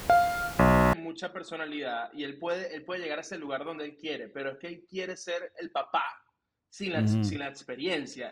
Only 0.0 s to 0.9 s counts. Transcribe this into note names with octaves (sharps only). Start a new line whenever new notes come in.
F5
B1